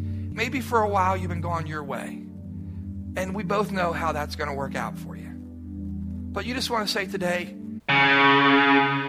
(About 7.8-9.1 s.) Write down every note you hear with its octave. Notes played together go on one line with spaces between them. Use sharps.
C#3